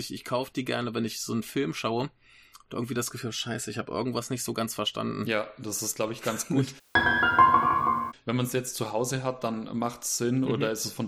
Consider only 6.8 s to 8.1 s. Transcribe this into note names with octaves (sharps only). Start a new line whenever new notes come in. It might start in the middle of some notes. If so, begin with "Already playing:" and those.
G#6
G6
F6
C6
C#6
D6
C#6
C6